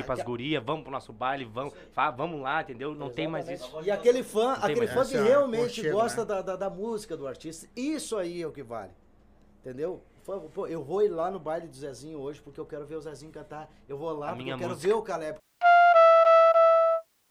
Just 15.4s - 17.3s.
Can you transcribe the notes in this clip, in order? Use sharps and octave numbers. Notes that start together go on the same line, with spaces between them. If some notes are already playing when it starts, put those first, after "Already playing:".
F5
E5
E5
E5